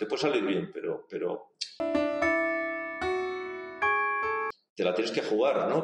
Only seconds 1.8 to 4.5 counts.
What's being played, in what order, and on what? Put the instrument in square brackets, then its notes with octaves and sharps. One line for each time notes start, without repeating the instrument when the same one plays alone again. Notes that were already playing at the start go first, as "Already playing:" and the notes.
Already playing: [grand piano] D4 E4
D4
[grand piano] E4 [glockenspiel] D6 A6 C#7
[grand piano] F#4
[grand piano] G#4 [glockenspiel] C#6 G#6 D7
[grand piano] A4